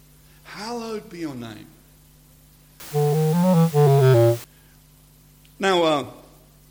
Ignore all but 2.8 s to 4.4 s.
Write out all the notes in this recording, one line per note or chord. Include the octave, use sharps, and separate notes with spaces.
D3
D#3
F3
F#3
E3
D3
C#3
C3
A#2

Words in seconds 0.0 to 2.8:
Hallowed be your name.